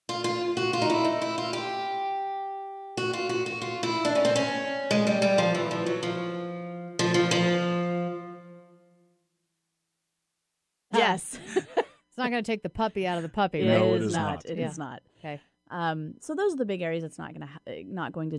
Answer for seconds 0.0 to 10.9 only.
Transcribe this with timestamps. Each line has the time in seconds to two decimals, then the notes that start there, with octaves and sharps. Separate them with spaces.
0.09 F4
0.24 F4
0.57 F#4
0.73 F4
0.82 D#4
0.90 E4
1.05 D#4
1.22 E4
1.38 F4
1.53 G4
2.97 F#4
3.13 F4
3.29 F#4
3.46 F#4
3.61 F4
3.83 E4
4.05 D4
4.15 C#4
4.25 C4
4.36 C#4
4.91 G#3
5.07 G3
5.22 G3
5.38 F3
5.55 E3
5.71 F3
5.86 F#3
6.03 F3
6.99 F3
7.14 F3
7.31 F3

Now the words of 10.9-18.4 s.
Yes, It's not going to take the puppy out of the puppy, right? No, it is is not. not. It is Yeah. not. Okay. Um, so those are the big areas it's not going to ha- not going to